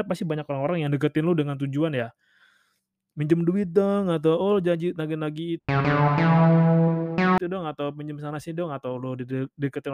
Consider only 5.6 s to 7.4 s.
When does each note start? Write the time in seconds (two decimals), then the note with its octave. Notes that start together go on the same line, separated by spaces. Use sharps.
5.69 C#3
5.84 D3
6.18 E3
7.18 F#3